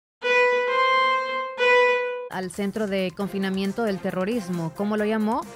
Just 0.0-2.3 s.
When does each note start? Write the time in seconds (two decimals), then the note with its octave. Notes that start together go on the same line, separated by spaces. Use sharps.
0.22 B4
0.67 C5
1.58 B4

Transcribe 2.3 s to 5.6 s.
al centro de confinamiento del terrorismo, como lo llamó